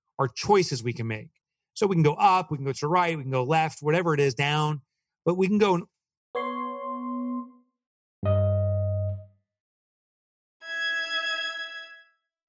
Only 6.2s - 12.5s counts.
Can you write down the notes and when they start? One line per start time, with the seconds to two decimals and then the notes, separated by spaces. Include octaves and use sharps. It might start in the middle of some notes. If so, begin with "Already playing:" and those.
6.35 B3 C#5 C6
8.23 G2 D#5
10.63 E5 G#6